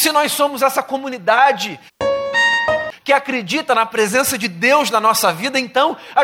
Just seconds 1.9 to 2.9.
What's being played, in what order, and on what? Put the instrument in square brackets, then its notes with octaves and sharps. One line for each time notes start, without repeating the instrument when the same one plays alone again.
[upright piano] C#5
[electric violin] A#5
[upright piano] D#5